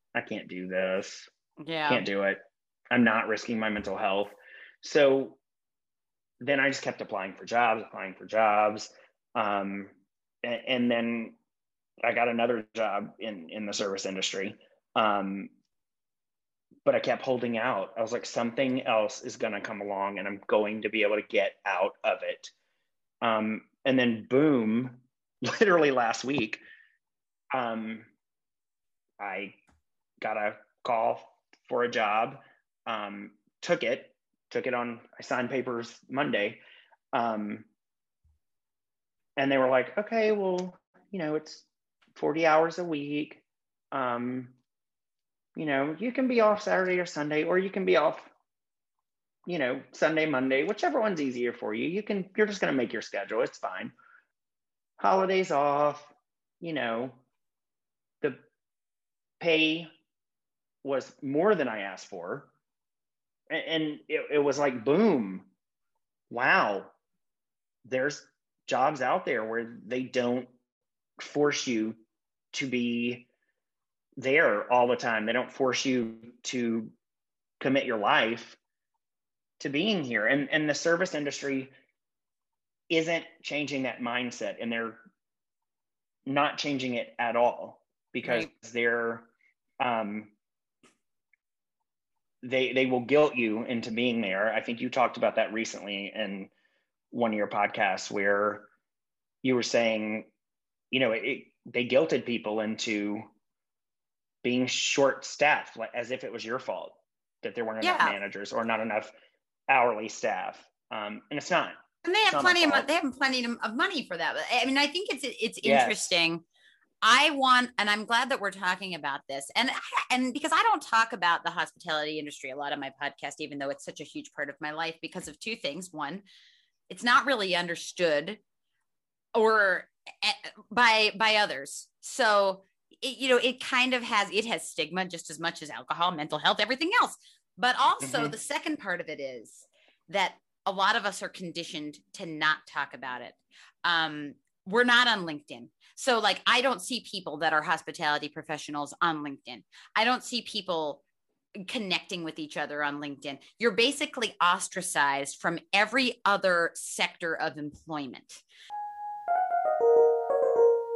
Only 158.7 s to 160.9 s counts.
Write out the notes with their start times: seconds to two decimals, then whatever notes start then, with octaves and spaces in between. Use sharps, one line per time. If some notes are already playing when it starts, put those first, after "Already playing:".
Already playing: G#5
159.28 F5
159.36 F#5
159.51 F5
159.65 D#5
159.81 A#4
159.96 A#4
160.30 C#5
160.42 C5
160.56 A#4